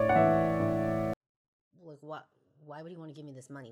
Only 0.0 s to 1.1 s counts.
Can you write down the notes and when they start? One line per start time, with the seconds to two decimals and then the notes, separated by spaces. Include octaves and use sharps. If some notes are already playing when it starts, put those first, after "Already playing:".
Already playing: A2 C#5 D5
0.09 F#5
0.16 E3 E5
0.60 A2